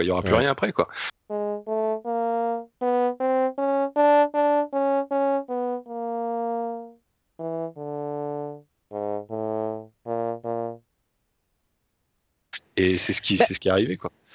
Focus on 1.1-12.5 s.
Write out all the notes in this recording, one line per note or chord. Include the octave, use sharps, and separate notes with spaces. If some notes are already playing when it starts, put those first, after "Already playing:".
G#3
A3
A#3
B3
C4
C#4
D4
D4
C#4
C#4
B3
A#3
E3
D3
G#2
A2
A#2
A#2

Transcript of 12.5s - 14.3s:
Et c'est ce qui, bah, c'est ce qui est arrivé, quoi.